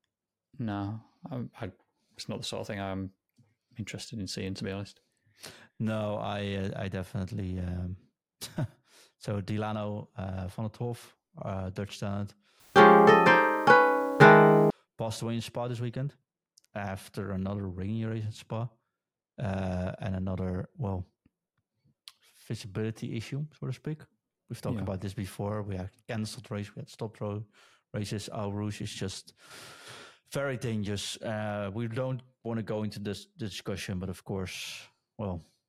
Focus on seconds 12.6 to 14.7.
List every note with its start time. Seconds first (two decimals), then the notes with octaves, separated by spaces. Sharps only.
12.76 F3 G#3 C#4 G4
13.07 A4 D#5
13.26 D#4 C5 D5
13.67 C#4 B4
14.20 D#3 G#3 D4 E4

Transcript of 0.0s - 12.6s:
No, I, I, it's not the sort of thing I'm interested in seeing, to be honest. No, I uh, I definitely. Um, so Dilano uh, van 't Hoff, uh, Dutch talent,